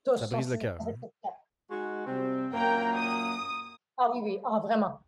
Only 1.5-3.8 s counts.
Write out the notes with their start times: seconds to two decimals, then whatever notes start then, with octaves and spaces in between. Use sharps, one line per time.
1.71 G#3 D#4 F#4
2.06 C3 G3 C4
2.54 F#2 A#2 A#3 A#4 G5 A#5
2.97 D#6